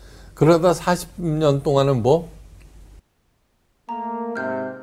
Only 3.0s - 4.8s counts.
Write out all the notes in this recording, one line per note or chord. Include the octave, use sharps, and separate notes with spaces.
A3 A#3 A#5
G#2 C3 F6 G6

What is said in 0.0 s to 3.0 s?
그러다 40년 동안은 뭐